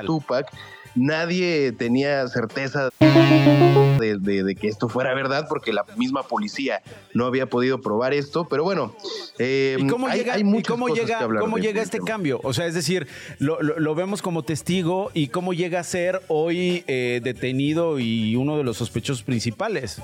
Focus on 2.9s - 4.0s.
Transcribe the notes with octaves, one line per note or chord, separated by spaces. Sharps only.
C#3 D#4
E4
D#4
D4
F4
G#4